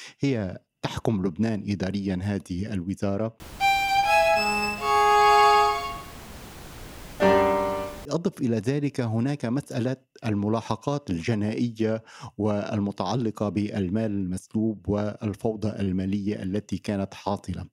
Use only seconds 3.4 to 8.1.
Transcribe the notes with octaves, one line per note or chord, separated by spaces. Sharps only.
G5
E5 G#5 E6
G#3 E7
G#4 F5 C#6
F#2 G3 D4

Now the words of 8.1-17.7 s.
أضف إلى ذلك هناك مسألة الملاحقات الجنائية والمتعلقة بالمال المسلوب والفوضى المالية التي كانت حاصلة.